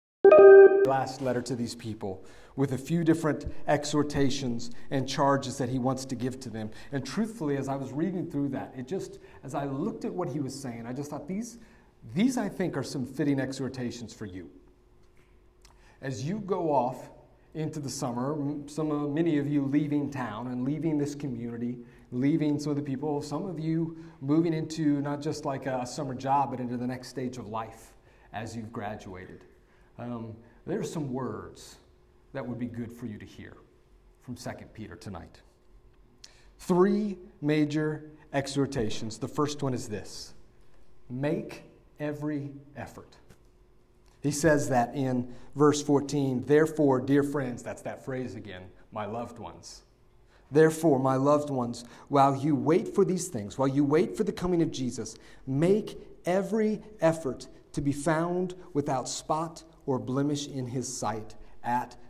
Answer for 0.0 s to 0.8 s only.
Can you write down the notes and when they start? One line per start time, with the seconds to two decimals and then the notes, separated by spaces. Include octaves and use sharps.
0.24 G4
0.31 D#5
0.38 G4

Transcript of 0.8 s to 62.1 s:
last letter to these people with a few different exhortations and charges that he wants to give to them. And truthfully, as I was reading through that, it just, as I looked at what he was saying, I just thought these, these I think are some fitting exhortations for you. As you go off into the summer, some many of you leaving town and leaving this community, leaving some of the people, some of you moving into not just like a summer job, but into the next stage of life as you've graduated. Um, there are some words that would be good for you to hear from 2 Peter tonight. Three major exhortations. The first one is this make every effort. He says that in verse 14, therefore, dear friends, that's that phrase again, my loved ones. Therefore, my loved ones, while you wait for these things, while you wait for the coming of Jesus, make every effort to be found without spot or blemish in his sight at